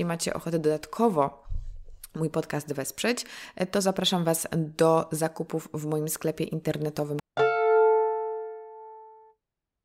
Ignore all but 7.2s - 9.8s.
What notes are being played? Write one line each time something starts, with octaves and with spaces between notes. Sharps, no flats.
A4 F5